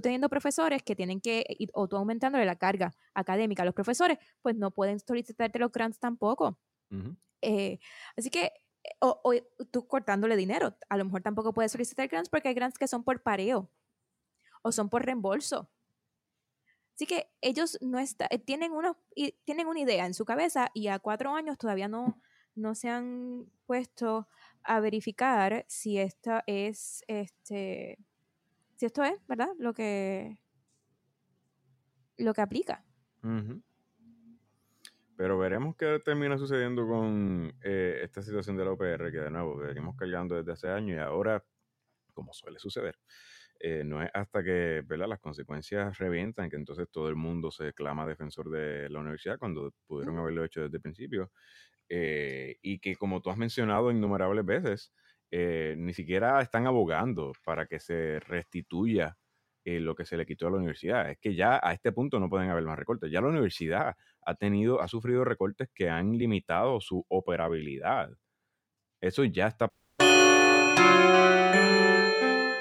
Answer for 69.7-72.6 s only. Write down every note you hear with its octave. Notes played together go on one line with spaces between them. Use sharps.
A#2 C#3 D4 F#4 A6 D#7 G7
F#3 F4
E4 G4 F#5
G3 A4 A6
C4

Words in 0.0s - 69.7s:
teniendo profesores que tienen que, o tú aumentándole la carga académica a los profesores, pues no pueden solicitarte los grants tampoco. Eh, así que, o, o, tú cortándole dinero, a lo mejor tampoco puedes solicitar grants porque hay grants que son por pareo o son por reembolso. Así que ellos no está, eh, tienen, unos, tienen una idea en su cabeza y a cuatro años todavía no, no se han puesto a verificar si esta es este si esto es, ¿verdad? Lo que lo que aplica. Pero veremos qué termina sucediendo con eh, esta situación de la OPR, que de nuevo venimos cargando desde hace años y ahora, como suele suceder, eh, no es hasta que ¿verdad? las consecuencias revientan que entonces todo el mundo se clama defensor de la universidad cuando pudieron haberlo hecho desde el principio. Eh, y que como tú has mencionado innumerables veces, eh, ni siquiera están abogando para que se restituya lo que se le quitó a la universidad. Es que ya a este punto no pueden haber más recortes. Ya la universidad ha tenido, ha sufrido recortes que han limitado su operabilidad. Eso ya está